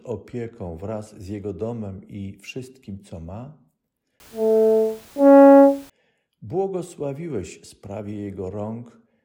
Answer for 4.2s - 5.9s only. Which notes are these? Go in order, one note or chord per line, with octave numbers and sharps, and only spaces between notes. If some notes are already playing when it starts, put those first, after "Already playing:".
A3
C#4